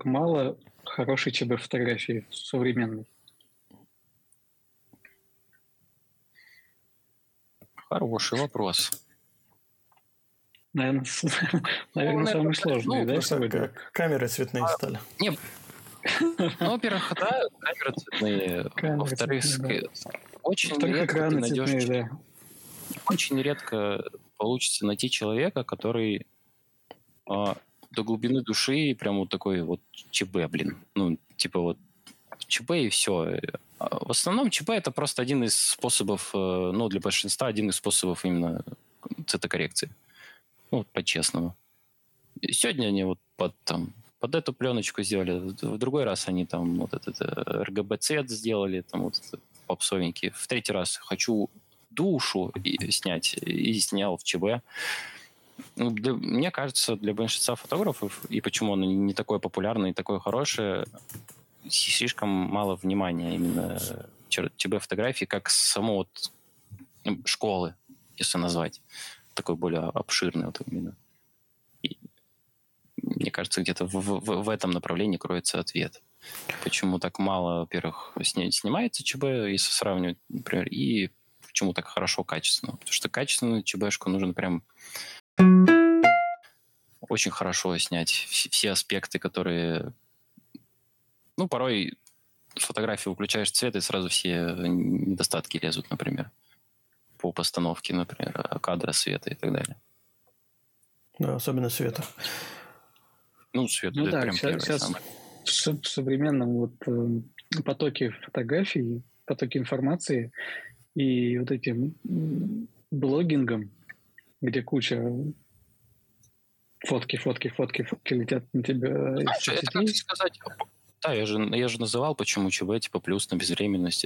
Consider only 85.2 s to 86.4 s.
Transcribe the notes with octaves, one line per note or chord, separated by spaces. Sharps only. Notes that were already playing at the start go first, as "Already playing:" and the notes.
F#3
E4
F5